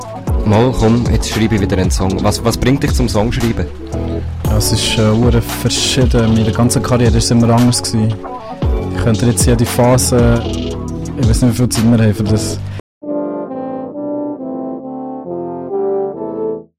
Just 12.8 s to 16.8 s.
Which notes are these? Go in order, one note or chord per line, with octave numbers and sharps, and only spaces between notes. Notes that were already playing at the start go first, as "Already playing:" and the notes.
G1 G2 F3 A3 D4
A1 G2 E3 C4
C2 B2 G3 D4
G1 F2 E3 A3 C4
D2 D3 A3 C4
F2 C3 F3
D2 D3 G3 G4
E2 C3 E3 A3 A4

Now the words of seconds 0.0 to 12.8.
mal komm, jetzt schreibe ich wieder einen Song. Was, was bringt dich zum Songschreiben? Es ist äh, verschieden. Meine ganze Karriere war immer anders. Gewesen. Ich könnte jetzt jede Phase, ich weiß nicht, wie viel Zeit wir haben für das,